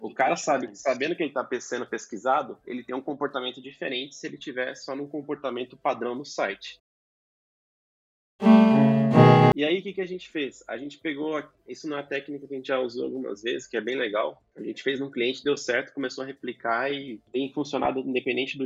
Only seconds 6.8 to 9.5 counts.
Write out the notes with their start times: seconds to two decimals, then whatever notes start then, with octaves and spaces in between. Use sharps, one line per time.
8.42 G3 A3
8.74 C#3
9.12 B2 D#3 G#4